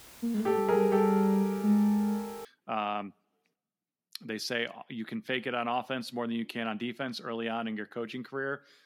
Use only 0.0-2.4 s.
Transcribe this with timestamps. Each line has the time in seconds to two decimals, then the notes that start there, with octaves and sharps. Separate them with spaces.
0.22 A#3
0.34 G#3
0.40 A3
0.45 G4 A4
0.57 G3
0.68 F#3 G#4 A#4
0.75 G3
0.92 G3 G4 A4
1.63 G#3